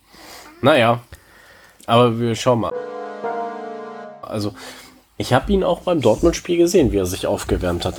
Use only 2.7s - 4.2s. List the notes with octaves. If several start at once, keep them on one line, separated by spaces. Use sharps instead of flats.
D3 G#3 A#3 B4
A#4 F5 F#5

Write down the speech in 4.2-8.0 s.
Also, ich habe ihn auch beim Dortmund-Spiel gesehen, wie er sich aufgewärmt hat.